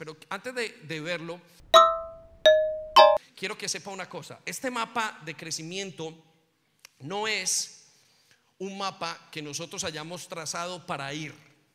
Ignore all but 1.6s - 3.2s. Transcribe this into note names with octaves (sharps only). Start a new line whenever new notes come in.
E5 C6 D#6 E6
D#5
D5 D#5 G#5 A#5 C6